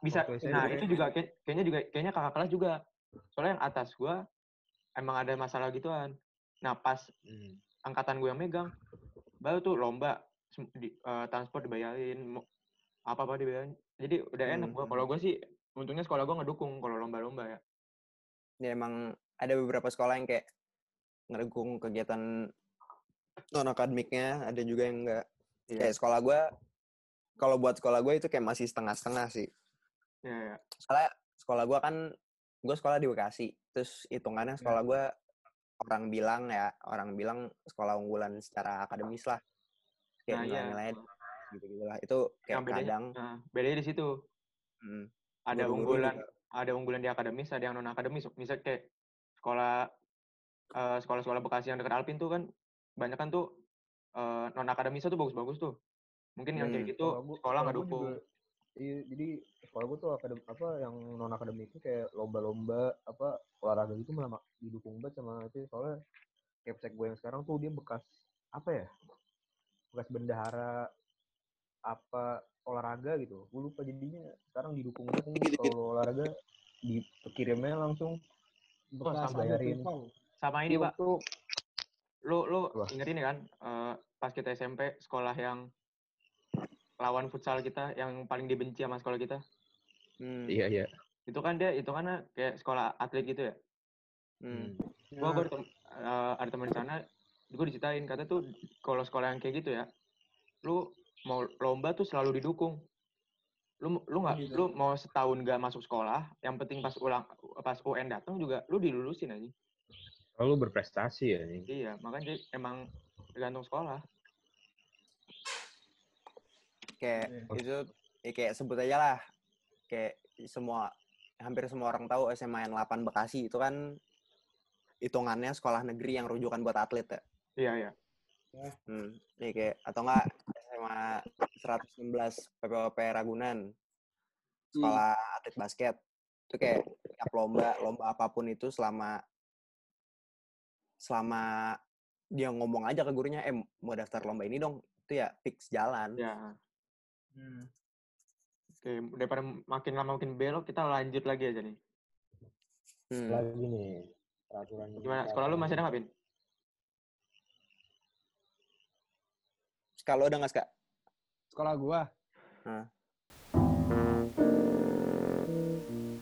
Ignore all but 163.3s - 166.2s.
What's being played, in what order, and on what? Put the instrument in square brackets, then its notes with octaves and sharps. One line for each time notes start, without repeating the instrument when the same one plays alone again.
[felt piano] G#1 E2
[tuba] A#2
[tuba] F1 [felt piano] A#3 D4 D#4
[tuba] E3
A#2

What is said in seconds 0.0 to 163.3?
bisa nah itu juga kayak- kayaknya juga kayaknya kakak kelas juga soalnya yang atas gua emang ada masalah gituan nah pas Hmm. angkatan gue yang megang baru tuh lomba di, eh, transport dibayarin apa apa dibayarin jadi udah enak gua Hmm. kalau gue sih untungnya sekolah gue ngedukung kalau lomba-lomba ya Ya emang ada beberapa sekolah yang kayak ngedukung kegiatan non akademiknya, ada juga yang enggak. Iya. Kayak sekolah gue, kalau buat sekolah gue itu kayak masih setengah-setengah sih. ya, ya. Soalnya sekolah gue kan, gue sekolah di Bekasi. Terus hitungannya sekolah gue orang bilang ya, orang bilang sekolah unggulan secara akademis lah. Kayak Nah, iya. nilai-nilai gitu-gitu lah. Itu kayak yang bedanya kadang nah, bedanya di situ hmm, ada unggulan juga- ada unggulan di akademis ada yang non akademis misal kayak sekolah eh, sekolah-sekolah Bekasi yang dekat Alpin tuh kan banyak kan tuh eh, non akademisnya tuh bagus-bagus tuh. Mungkin yang kayak Hmm. gitu Sekolah gua- sekolah nggak dukung. Iya, jadi sekolah gue tuh akadem apa yang non akademik itu kayak lomba-lomba apa olahraga gitu malah didukung banget sama itu. Soalnya kayak gue yang sekarang tuh dia bekas apa ya bekas bendahara apa olahraga gitu. Gue lupa jadinya. Sekarang didukung banget nih kalau olahraga dikirimnya langsung. Bekas sama ada bayarin. Sama ini Iya, pak. tuh lu lu Wah. inget ini kan eh, pas kita SMP sekolah yang lawan futsal kita yang paling dibenci sama sekolah kita? Hmm, iya iya. Itu kan dia itu kan kayak sekolah atlet gitu ya? Hmm. gua gua ada, tem- eh, ada teman sana gue diceritain kata tuh kalau sekolah yang kayak gitu ya lu mau lomba tuh selalu didukung lu lu nggak Gitu. lu mau setahun nggak masuk sekolah yang penting pas ulang pas UN datang juga lu dilulusin aja selalu berprestasi ya nih iya makanya dia emang tergantung sekolah kayak Iya. itu ya kayak sebut aja lah kayak semua hampir semua orang tahu SMA yang 8 Bekasi itu kan hitungannya sekolah negeri yang rujukan buat atlet ya. Iya, iya. Hmm. Nih kayak atau enggak SMA 116 PPOP Ragunan. Sekolah atlet basket. Itu kayak tiap lomba, lomba apa pun itu selama selama dia ngomong aja ke gurunya, eh mau daftar lomba ini dong. Itu ya fix jalan. Ya. Hmm. Oke, daripada makin lama makin belok, kita lanjut lagi aja nih. Hmm. Lagi nih peraturan. Gimana? Sekolah lu masih ada nggak? Kalau udah nggak Ska? Sekolah gua. Hah.